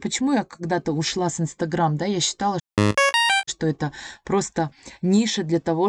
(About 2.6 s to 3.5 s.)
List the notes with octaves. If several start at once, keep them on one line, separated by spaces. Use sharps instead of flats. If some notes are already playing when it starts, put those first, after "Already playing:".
G#2
C#5
A#5
G5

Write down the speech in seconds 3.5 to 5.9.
что это просто просто ниша для того,